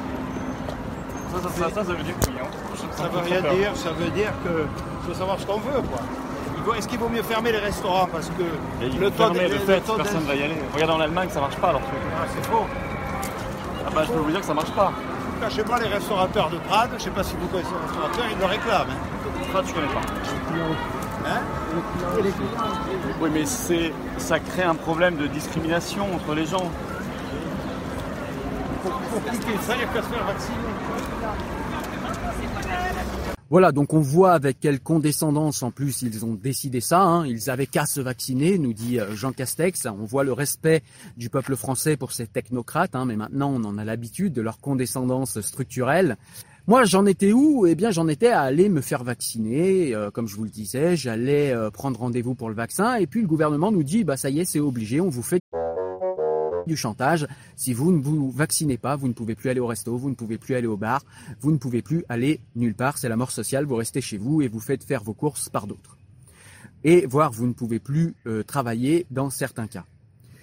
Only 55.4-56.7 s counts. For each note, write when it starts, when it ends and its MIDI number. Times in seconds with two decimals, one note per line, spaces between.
55.53 55.70 40
55.76 55.93 42
56.00 56.10 54
56.17 56.47 39
56.50 56.59 41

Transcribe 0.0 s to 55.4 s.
Ça, ça, ça, ça, ça veut dire oui. Hein. Ça veut rien dire, ça veut dire que faut savoir ce qu'on veut, quoi. Est-ce qu'il vaut mieux fermer les restaurants parce que le taux de, le fait, personne ne va y aller. Regarde en Allemagne, ça marche pas alors. Ah, c'est faux. Ah bah, je peux vous dire que ça marche pas. Chez moi, les restaurateurs de Prades, je ne sais pas si vous connaissez les restaurateurs, ils le réclament. Hein. Prades, je connais pas. Hein oui, mais c'est, ça crée un problème de discrimination entre les gens. Pour, cliquer ça, il n'y a qu'à se faire vacciner. Voilà, donc on voit avec quelle condescendance en plus ils ont décidé ça. Hein. Ils avaient qu'à se vacciner, nous dit euh, Jean Castex. On voit le respect du peuple français pour ces technocrates, hein, mais maintenant on en a l'habitude de leur condescendance structurelle. Moi, j'en étais où? Eh bien, j'en étais à aller me faire vacciner. Euh, comme je vous le disais, j'allais euh, prendre rendez-vous pour le vaccin. Et puis, le gouvernement nous dit, bah ça y est, c'est obligé, on vous fait